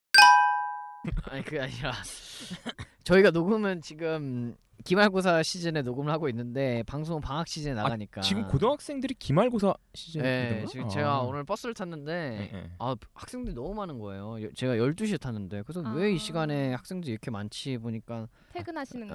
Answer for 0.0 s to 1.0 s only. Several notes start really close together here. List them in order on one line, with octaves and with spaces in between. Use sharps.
G6 G#5 B5